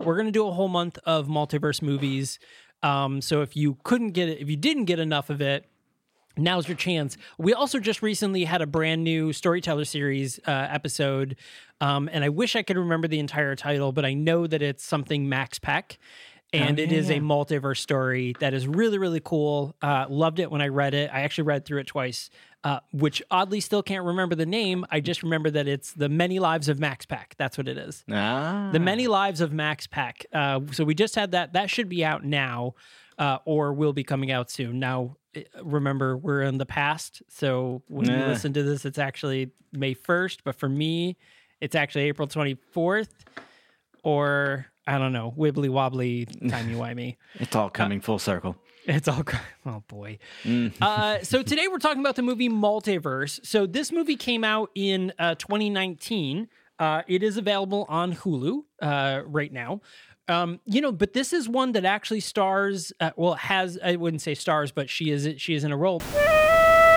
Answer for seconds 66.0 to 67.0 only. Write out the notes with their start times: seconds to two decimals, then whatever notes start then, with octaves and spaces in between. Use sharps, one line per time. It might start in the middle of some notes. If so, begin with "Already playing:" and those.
66.14 D5
66.27 E5
66.31 D#5
66.49 E5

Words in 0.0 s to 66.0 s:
We're gonna do a whole month of multiverse movies. Um, so if you couldn't get it, if you didn't get enough of it, now's your chance. We also just recently had a brand new storyteller series uh, episode, um, and I wish I could remember the entire title, but I know that it's something Max Peck. And it is a multiverse story that is really, really cool. Uh, loved it when I read it. I actually read through it twice, uh, which oddly still can't remember the name. I just remember that it's The Many Lives of Max Peck. That's what it is. Ah, The Many Lives of Max Peck. Uh, so we just had that. That should be out now, uh, or will be coming out soon. Now, eh, remember, we're in the past. So when you listen to this, it's actually May 1st. But for me, it's actually April 24th, or I don't know, wibbly wobbly, timey wimey. it's all coming full circle. It's all. Oh boy. Uh, so today we're talking about the movie Multiverse. So this movie came out in uh, 2019. Uh, it is available on Hulu uh, right now. Um, you know, but this is one that actually stars. Uh, well, has I wouldn't say stars, but she is she is in a role.